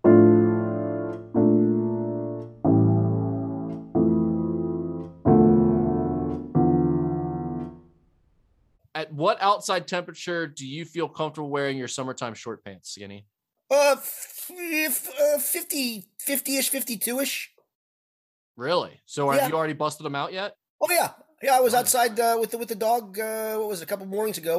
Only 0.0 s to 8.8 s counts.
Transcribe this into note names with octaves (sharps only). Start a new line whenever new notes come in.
A2 F3 A3 D4 F4
A#2 A3 D4
A1 A2 E3 G3
F2 E3 A3
E1 D2 D3 F3 A3
E2 D3 F3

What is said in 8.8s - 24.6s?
at what outside temperature do you feel comfortable wearing your summertime short pants, Skinny? Uh, f- f- uh 50 ish, 52 ish. Really? So have Yeah. you already busted them out yet? Oh, yeah. Yeah, I was outside uh, with the with the dog. Uh, what was it, a couple mornings ago?